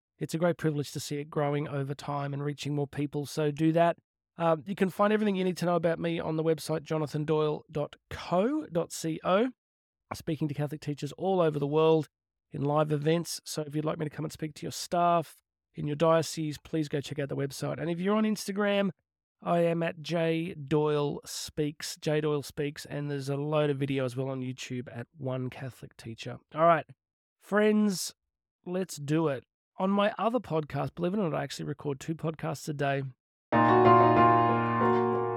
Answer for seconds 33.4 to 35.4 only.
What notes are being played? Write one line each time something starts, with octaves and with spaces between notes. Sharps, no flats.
A#2 D#4
F#4
A#2 F4
D#4
A#2 F4
A#3
A#3 F#4
A#3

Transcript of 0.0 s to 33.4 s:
It's a great privilege to see it growing over time and reaching more people. So do that. Um, you can find everything you need to know about me on the website jonathandoyle.co.co. Speaking to Catholic teachers all over the world in live events. So if you'd like me to come and speak to your staff in your diocese, please go check out the website. And if you're on Instagram, I am at J Doyle Speaks, J Doyle Speaks, and there's a load of video as well on YouTube at One Catholic Teacher. All right, friends, let's do it. On my other podcast, believe it or not, I actually record two podcasts a day,